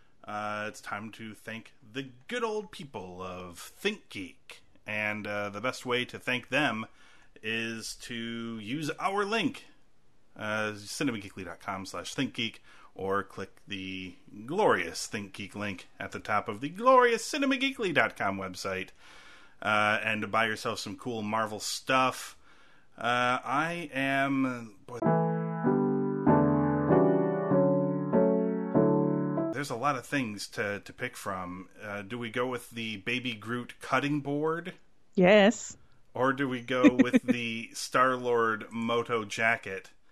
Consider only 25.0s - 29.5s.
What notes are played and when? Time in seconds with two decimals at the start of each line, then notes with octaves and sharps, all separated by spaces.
25.02 E3 A3 E4
25.64 D3 G3 B3
26.27 E2 D3 A3 D4
26.88 C#3 E3 G3 D4 F#4
27.51 D3 F#3 C#4
28.13 F#3 A3 C#4
28.74 D3 F#3 A3 E4
29.37 E4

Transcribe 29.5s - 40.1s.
There's a lot of things to to pick from. Uh, do we go with the Baby Groot cutting board, Yes. or do we go with the Star Lord Moto jacket?